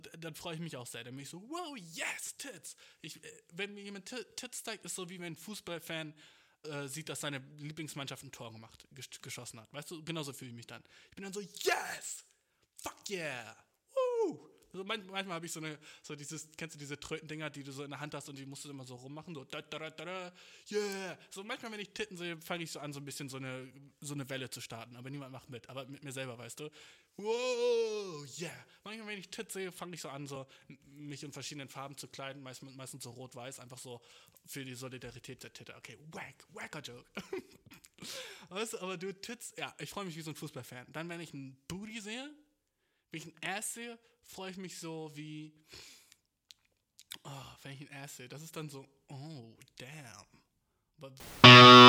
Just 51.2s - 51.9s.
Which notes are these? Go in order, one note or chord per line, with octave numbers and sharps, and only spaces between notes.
B2